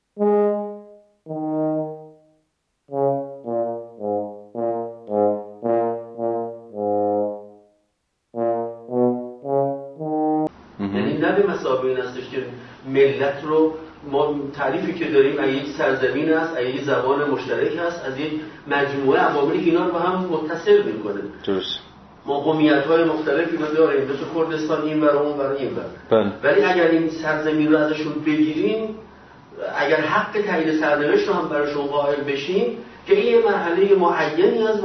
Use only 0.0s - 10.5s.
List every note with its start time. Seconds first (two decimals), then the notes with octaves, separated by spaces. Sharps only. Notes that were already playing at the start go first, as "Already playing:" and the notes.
0.19 G#3
1.28 D#3
2.91 C#3
3.46 A#2
4.00 G#2
4.55 A#2
5.09 G#2
5.63 A#2
6.17 A#2
6.72 G#2
8.36 A#2
8.90 B2
9.44 C#3
9.99 D#3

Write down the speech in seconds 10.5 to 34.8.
یعنی نه به مسابقه این هستش که ملت رو ما تعریفی که داریم از یک سرزمین است از یک زبان مشترک هست از یک مجموعه عواملی که اینا رو به هم متصل می‌کنه. درست. ما قومیت های مختلفی رو داریم مثل کردستان این بر اون بر این بر بله. ولی اگر این سرزمین رو ازشون بگیریم اگر حق تایید سرنوشت رو هم براشون قائل بشیم که این یه مرحله معینی از